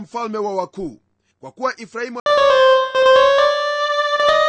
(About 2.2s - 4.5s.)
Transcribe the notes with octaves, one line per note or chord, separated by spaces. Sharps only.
D5
C#5
C5
C5
C5
C#5
D5
D5
D#5